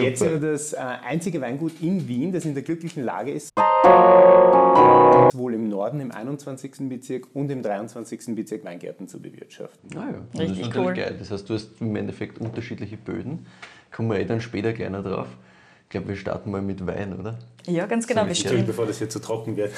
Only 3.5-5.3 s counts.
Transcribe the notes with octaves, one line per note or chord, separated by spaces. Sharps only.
C5 D#5 A5 A#5
F3 F#3 A#3 C#5
C#4
B2 D#3 B5
C3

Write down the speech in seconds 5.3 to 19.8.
sowohl im Norden, im 21. Bezirk und im 23. Bezirk Weingärten zu bewirtschaften. Ah ja, das Richtig ist natürlich cool. geil. Das heißt, du hast im Endeffekt unterschiedliche Böden. Kommen wir eh dann später gleich noch drauf. Ich glaube, wir starten mal mit Wein, oder? Ja, ganz genau. Wir Stimmt, stehen, bevor das hier zu trocken wird.